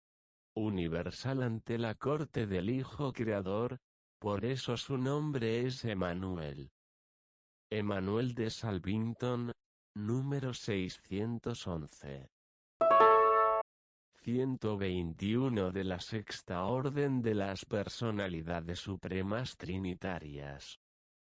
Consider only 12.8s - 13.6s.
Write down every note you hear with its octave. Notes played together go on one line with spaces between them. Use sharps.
E5
C#5
A4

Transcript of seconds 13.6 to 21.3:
121 de la Sexta Orden de las Personalidades Supremas Trinitarias.